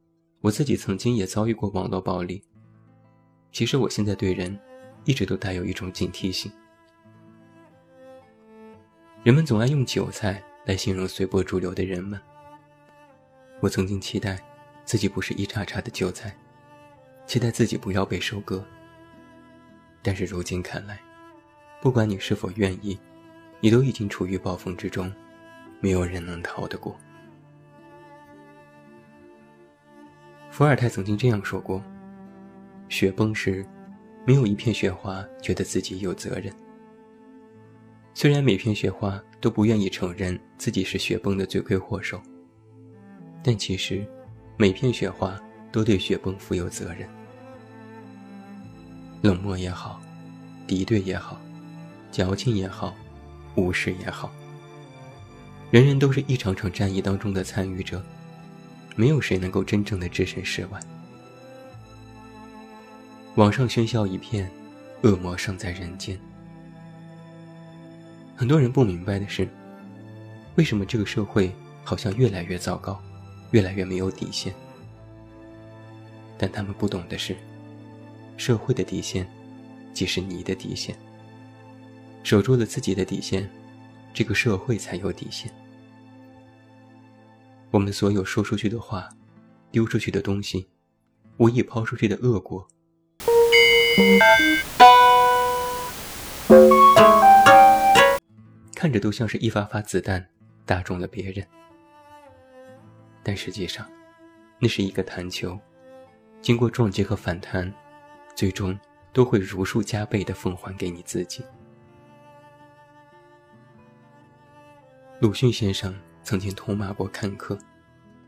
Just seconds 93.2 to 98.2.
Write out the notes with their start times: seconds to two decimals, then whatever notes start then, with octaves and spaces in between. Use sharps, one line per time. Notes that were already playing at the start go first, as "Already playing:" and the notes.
93.28 A#4
93.52 C7 C#7 F#7
93.98 G3 A#4
94.21 E5 A5 F6 G6
94.39 D#4
94.80 B4 F#5
96.50 A3 F#4 C5
96.71 C#6
96.96 G#3 A3 E4 E5
97.22 G5
97.46 D#4 C#5 D6 F6 A6
97.95 A#4 B4 C#5